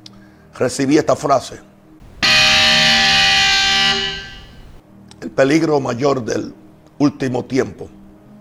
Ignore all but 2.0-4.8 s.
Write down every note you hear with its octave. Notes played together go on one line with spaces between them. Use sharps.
G4 D#5